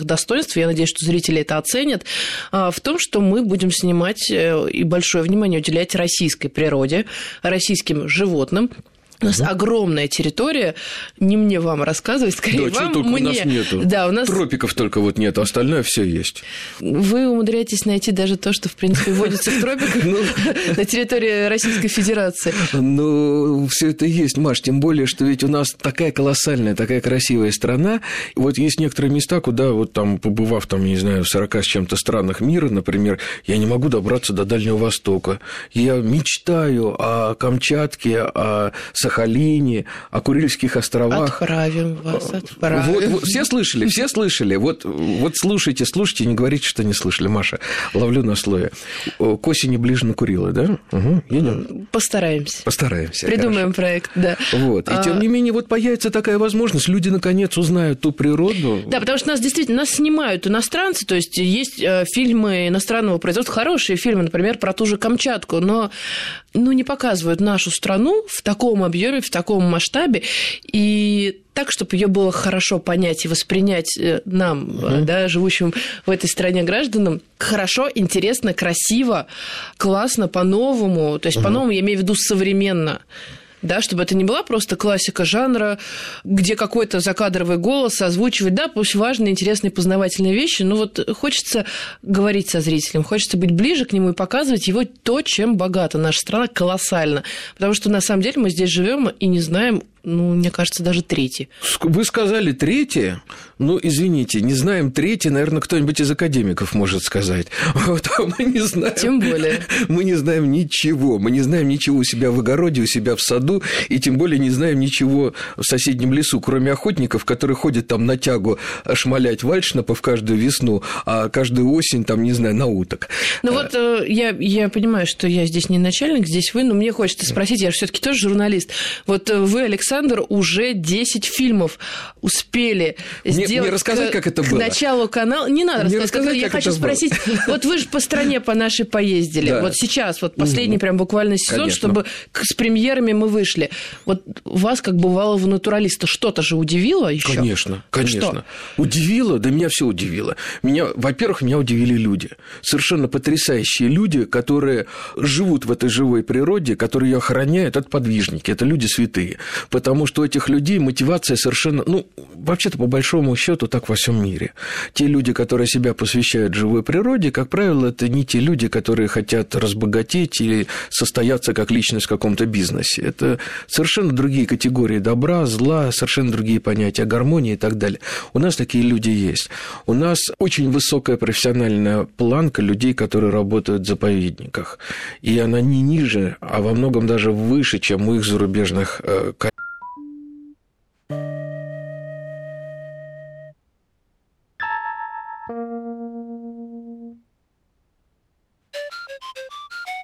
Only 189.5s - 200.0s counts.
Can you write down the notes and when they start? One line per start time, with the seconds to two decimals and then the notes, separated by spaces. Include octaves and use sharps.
189.58 F6
189.82 B5
189.96 D4
191.10 D3 D5 D#5
194.60 A5 A#5 E6 G#6 A6
195.49 A#3
198.74 D5
198.91 F6
199.08 C#5
199.21 C6
199.36 C5
199.50 D6
199.70 F6
199.86 F#5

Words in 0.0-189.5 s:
достоинств, я надеюсь, что зрители это оценят, а, в том, что мы будем снимать э, и большое внимание уделять российской природе, российским животным. У нас огромная территория, не мне вам рассказывать, скорее Да, вам, только мне. у нас нету. Да, у нас Тропиков только вот нет, остальное все есть. вы умудряетесь найти даже то, что, в принципе, водится в тропиках Ну. на территории Российской Федерации. Ну, все это есть, Маш, тем более, что ведь у нас такая колоссальная, такая красивая страна. Вот есть некоторые места, куда вот там, побывав там, не знаю, в 40 с чем-то странах мира, например, я не могу добраться до Дальнего Востока. Я мечтаю о Камчатке, о Сахалине, о Курильских островах. Отправим вас, отправим. Вот, вот все слышали, все слышали. Вот, вот слушайте, слушайте, не говорите, что не слышали, Маша. Ловлю на слове. К осени ближе накурила, да? Угу, едем. Постараемся. Постараемся. Придумаем проект, да. хорошо. Вот. И А, тем не менее, вот появится такая возможность, люди наконец узнают ту природу. Да, потому что нас действительно нас снимают иностранцы, то есть есть э, фильмы иностранного производства, хорошие фильмы, например, про ту же Камчатку, но ну, не показывают нашу страну в таком объеме, в таком масштабе, и так, чтобы ее было хорошо понять и воспринять э, нам, э, да, живущим в этой стране гражданам, хорошо, интересно, красиво, классно, по-новому. То есть, по-новому я имею в виду современно да, чтобы это не была просто классика жанра, где какой-то закадровый голос озвучивать, да, пусть важные, интересные, познавательные вещи, но вот хочется говорить со зрителем, хочется быть ближе к нему и показывать его то, чем богата. Наша страна колоссально, потому что на самом деле мы здесь живем и не знаем, ну, мне кажется, даже трети. Ск- Вы сказали третье, ну, извините, не знаем третье, наверное, кто-нибудь из академиков может сказать. Вот, а мы не знаем. Тем более. Мы не знаем ничего. Мы не знаем ничего у себя в огороде, у себя в саду, и тем более не знаем ничего в соседнем лесу, кроме охотников, которые ходят там на тягу шмалять вальшнапов каждую весну, а каждую осень, там, не знаю, на уток. Ну вот э, я, я понимаю, что я здесь не начальник, здесь вы, но мне хочется спросить, я же все-таки тоже журналист. Вот э, вы, Александр, Александр уже 10 фильмов успели Мне- сделать мне рассказать, к, как это к было? началу канала. Не надо Мне рассказать, рассказать, я как хочу это было? спросить. Вот вы же по стране по нашей поездили. Да. Вот сейчас, вот последний прям буквально сезон, Конечно. чтобы к- с премьерами мы вышли. Вот вас, как бывалого натуралиста, что-то же удивило еще? Конечно, конечно. Что? Удивило, да меня все удивило. Меня, во-первых, меня удивили люди. Совершенно потрясающие люди, которые живут в этой живой природе, которые ее охраняют, это подвижники, это люди святые. Потому что у этих людей мотивация совершенно, ну, вообще-то по большому счету так во всем мире. Те люди, которые себя посвящают живой природе, как правило, это не те люди, которые хотят разбогатеть или состояться как личность в каком-то бизнесе. Это совершенно другие категории добра, зла, совершенно другие понятия гармонии и так далее. У нас такие люди есть. У нас очень высокая профессиональная планка людей, которые работают в заповедниках. И она не ниже, а во многом даже выше, чем у их зарубежных э,